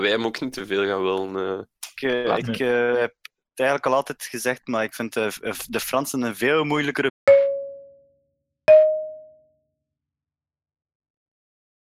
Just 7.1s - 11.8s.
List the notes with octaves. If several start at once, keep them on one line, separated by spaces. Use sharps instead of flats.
C#5
D#5